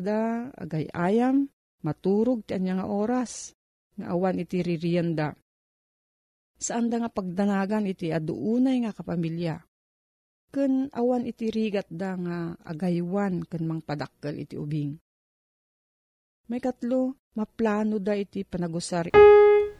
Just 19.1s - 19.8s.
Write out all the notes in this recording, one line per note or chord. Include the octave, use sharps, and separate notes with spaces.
G#4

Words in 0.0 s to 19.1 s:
da, agay ayam, Maturog ti anya nga oras, nga awan iti ririyanda. Saan da nga pagdanagan iti aduunay nga kapamilya. Ken awan iti rigat da nga agaywan ken mang padakkel iti ubing. May katlo, maplano da iti panagusar